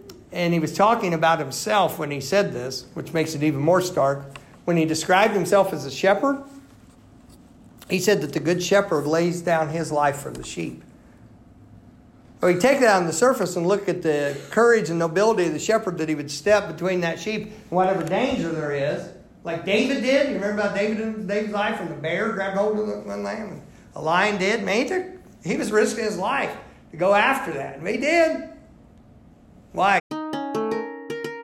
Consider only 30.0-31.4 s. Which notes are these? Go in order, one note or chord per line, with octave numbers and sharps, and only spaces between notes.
D#4
C#4
A3
A#4
A#4
A#4